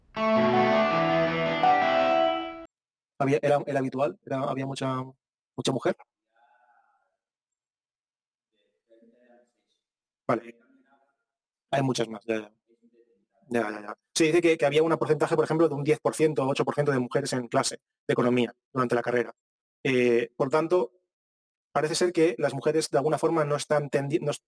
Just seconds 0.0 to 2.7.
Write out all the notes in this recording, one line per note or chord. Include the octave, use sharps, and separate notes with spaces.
A3 C#6
B2
A3 F#5
D4
E3
B3
E3
D4
G3 F#5
E4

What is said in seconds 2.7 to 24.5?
¿Había, era, habitual? ¿Era, ¿Había mucha, mucha mujer? Vale. Hay muchas más, ya, ya. Ya, ya, ya. Se dice que, que había un porcentaje, por ejemplo, de un 10% o 8% de mujeres en clase de economía durante la carrera. Eh, por tanto, parece ser que las mujeres de alguna forma no están tendi- no,